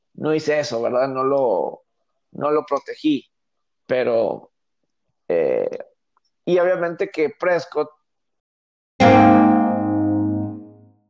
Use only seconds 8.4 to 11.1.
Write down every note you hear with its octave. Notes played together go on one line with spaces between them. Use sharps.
G#2 A#3 C4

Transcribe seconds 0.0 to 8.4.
no hice eso, ¿verdad? No lo, no lo protegí, pero, eh, y obviamente que Prescott,